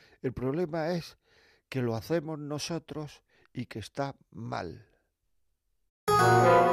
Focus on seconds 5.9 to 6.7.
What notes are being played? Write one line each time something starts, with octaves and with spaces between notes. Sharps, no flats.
G#4
A#2 F#4
F3 B3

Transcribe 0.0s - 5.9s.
El problema es que lo hacemos nosotros y que está mal.